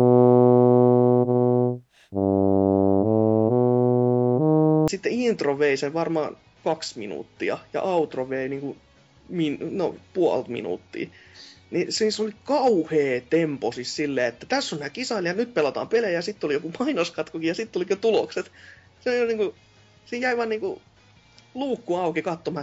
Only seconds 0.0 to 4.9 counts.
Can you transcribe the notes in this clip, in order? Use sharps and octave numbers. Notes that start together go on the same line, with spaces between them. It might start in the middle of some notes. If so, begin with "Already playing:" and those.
Already playing: B2
B2
G2
A2
B2
D#3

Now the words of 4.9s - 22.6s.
sitten intro vei sen varmaan kaksi minuuttia, ja outro vei niinku min, no, puolta minuuttia. Niin siis oli kauhea tempo siis silleen, että tässä on nämä kisailijat, nyt pelataan pelejä, ja sitten oli joku mainoskatkokin, ja sitten tuli jo tulokset. Se oli niinku, siinä jäi vaan niinku luukku auki katsomaan,